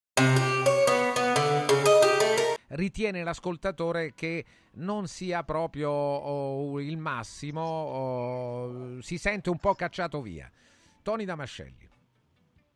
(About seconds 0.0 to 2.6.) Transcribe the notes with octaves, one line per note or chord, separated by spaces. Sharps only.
C3
G4
C#5
B3
B3
D3
C#3
D#5
G4
A3
A#4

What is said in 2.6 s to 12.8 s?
Ritiene l'ascoltatore che non sia proprio oh, il massimo, oh, si sente un po' cacciato via. Tony Damascelli.